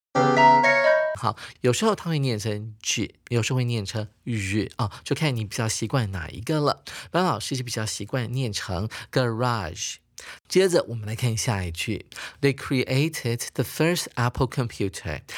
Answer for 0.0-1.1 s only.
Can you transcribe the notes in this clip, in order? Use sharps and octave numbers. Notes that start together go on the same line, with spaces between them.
E2 C#3 G4
E5 A#5 B6
C#5 E5 F5 A#6 C#7
D#5 B5 G6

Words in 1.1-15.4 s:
哈，有时候它会念成 g，有时候会念成 r 啊，就看你比较习惯哪一个了。班老师就比较习惯念成 garage。接着我们来看下一句，They created the first Apple computer